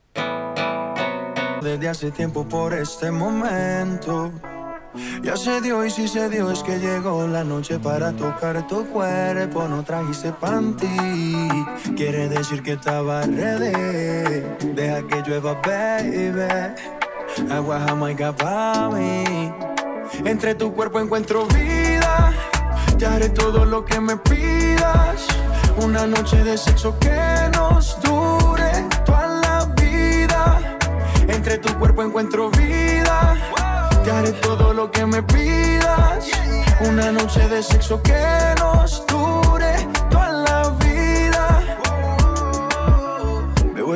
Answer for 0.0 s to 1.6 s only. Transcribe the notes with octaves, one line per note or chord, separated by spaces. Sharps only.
A2 E3 G3 B3
A2 E3 G3 B3
C3 F#3 B3 F#4
C3 F#3 B3 F#4